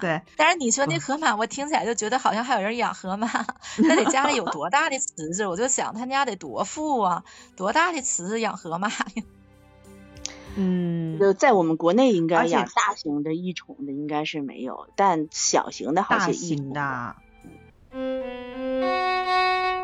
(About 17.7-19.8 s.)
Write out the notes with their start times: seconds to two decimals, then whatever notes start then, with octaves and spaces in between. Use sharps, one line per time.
17.93 C4
18.23 B3
18.53 C4
18.82 F#4
19.26 F#4